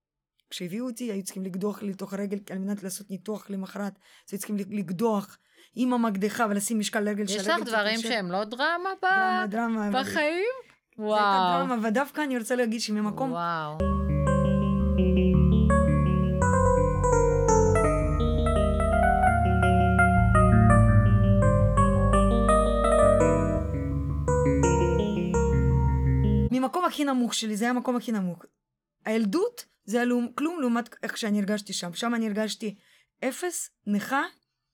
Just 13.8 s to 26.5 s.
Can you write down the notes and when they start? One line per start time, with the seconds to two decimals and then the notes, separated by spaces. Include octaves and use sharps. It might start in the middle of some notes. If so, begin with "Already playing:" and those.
Already playing: D2 G3 C#5
13.91 D2
14.09 D3
14.27 G3 C5
14.45 G3
14.62 G3
14.80 D2
14.98 F#3
15.17 F#3
15.34 D2
15.52 A3
15.69 D2 C#5
15.88 D3
16.06 F#3
16.23 F#3
16.42 F#2 B4
16.53 C5
16.59 G1
16.66 B4
16.77 D3
16.95 G1
17.04 B4
17.12 D3 A#4
17.31 G1
17.48 F#2 A4
17.66 G1
17.75 E5
17.84 D3 D#5
18.02 D#2
18.20 A#3
18.38 A#3
18.46 E5
18.56 G3 D#5
18.74 A#3
18.80 E5
18.92 G3 F5
19.03 F#5
19.09 D#2
19.23 F#5
19.27 A2 F5
19.45 F#3
19.62 F#3 F5
19.80 F#3
19.98 F#3 F5
20.17 A1
20.34 F#3 D#5
20.52 A2
20.69 G#1 D5
20.88 G2
21.06 G3
21.23 G3
21.42 D3 C5
21.60 G#1
21.77 G3 C#5
21.96 G#1
22.13 G3 D5
22.31 A#3
22.49 A#3 D#5
22.66 A#3
22.84 A#3 E5
22.92 D#5
22.99 D5
23.02 G2 D#5
23.20 D#3 B4
23.38 G2
23.56 D2
23.74 C#3
23.91 D2
24.10 D2
24.28 D2 B4
24.45 C#3
24.63 F3 A#4
24.81 F3
24.99 G#3
25.16 F3
25.34 C#2 A#4
25.53 C3
25.70 C#2
25.88 C3
26.06 C3
26.24 G#3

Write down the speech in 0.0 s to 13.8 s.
כשהביאו אותי היו צריכים לקדוח לתוך הרגל על מנת לעשות ניתוח למחרת, אז היו צריכים לקדוח עם המקדחה ולשים משקל לרגל יש לך דברים שהם לא דרמה ב- דרמה, דרמה, אבל- בחיים? זה הייתה וואו. דרמה, ודווקא אני רוצה להגיד שממקום, וואו.